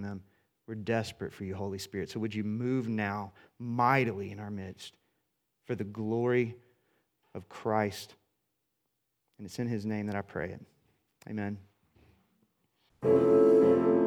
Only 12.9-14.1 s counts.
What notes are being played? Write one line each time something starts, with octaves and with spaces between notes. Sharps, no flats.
C3 F3 A3 C#4 E4 A4
C3 F3 A3 C#4 E4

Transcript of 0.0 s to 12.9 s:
them. We're desperate for you, Holy Spirit. So would you move now mightily in our midst for the glory of Christ? And it's in his name that I pray it. Amen.